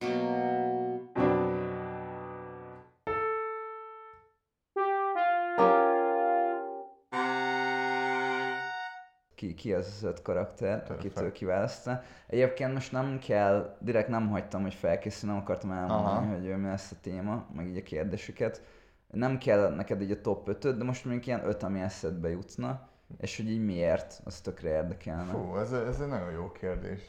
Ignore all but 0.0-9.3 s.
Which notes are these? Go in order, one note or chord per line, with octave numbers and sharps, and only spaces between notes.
B2 F#3 A#3 A5
F2 B2 F#3 B3 C4 D4
A4
G4
F4
C#4 G4 A#4
C3 F#5 A#5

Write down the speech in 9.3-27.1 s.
Ki, ki az az öt karakter, Tényleg akit ő kiválasztana? Egyébként most nem kell, direkt nem hagytam, hogy felkészülni, nem akartam elmondani, Aha. hogy mi lesz a téma, meg így a kérdéseket. Nem kell neked így a top 5 de most mondjuk ilyen öt, ami eszedbe jutna, és hogy így miért, az tökre érdekelne. Fú, ez, ez egy nagyon jó kérdés.